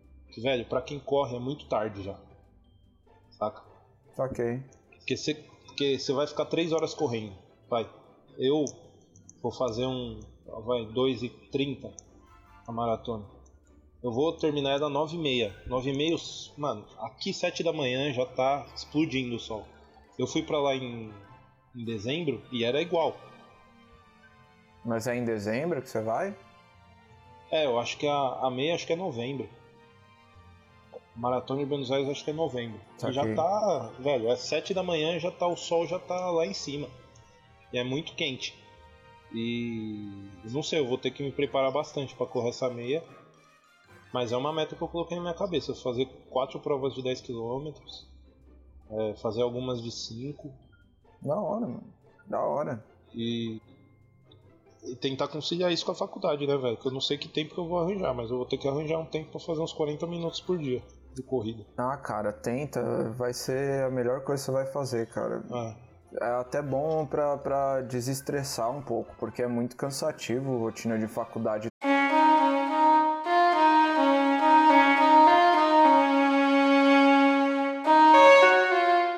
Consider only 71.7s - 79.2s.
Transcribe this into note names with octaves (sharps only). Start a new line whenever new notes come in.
C#4
D#4
C#4
D#4
F4
D#4
C#4
D#4
C#4
D#4
F4
D#4
C#4
D#4
C#5
F#4
F4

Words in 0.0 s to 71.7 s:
Que, velho, pra quem corre é muito tarde já. Saca? Ok. Porque você porque você vai ficar 3 horas correndo. Vai. Eu vou fazer um. Vai, 2h30 a maratona. Eu vou terminar ela 9h30. 9h30, mano, aqui 7 da manhã já tá explodindo o sol. Eu fui pra lá em, em dezembro e era igual. Mas é em dezembro que você vai? É, eu acho que a, a meia acho que é novembro. Maratona de Buenos Aires acho que é novembro. E já tá, velho, é 7 da manhã e já tá o sol já tá lá em cima. e é muito quente. E não sei, eu vou ter que me preparar bastante para correr essa meia. Mas é uma meta que eu coloquei na minha cabeça, fazer quatro provas de 10 km, é, fazer algumas de 5. Da hora, mano. Da hora. E, e tentar conciliar isso com a faculdade, né, velho? Que eu não sei que tempo que eu vou arranjar, mas eu vou ter que arranjar um tempo para fazer uns 40 minutos por dia de corrida. Ah, cara, tenta. Vai ser a melhor coisa que você vai fazer, cara. Ah, É até bom pra desestressar um pouco, porque é muito cansativo rotina de faculdade e